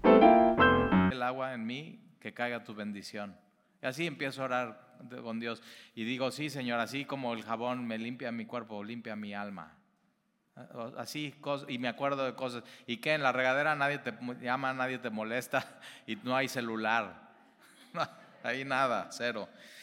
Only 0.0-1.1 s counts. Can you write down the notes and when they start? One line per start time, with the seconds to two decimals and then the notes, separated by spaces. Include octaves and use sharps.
0.04 G3 A3 B3 C4 A4
0.21 A#3 E4 F4 G5
0.58 F1 B3 C6 E6 G6
0.92 F#2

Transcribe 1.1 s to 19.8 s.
el agua en mí, que caiga tu bendición. Y así empiezo a orar con Dios. Y digo, sí, Señor, así como el jabón me limpia mi cuerpo, limpia mi alma. Así, y me acuerdo de cosas. Y que en la regadera nadie te llama, nadie te molesta y no hay celular. ahí nada, cero.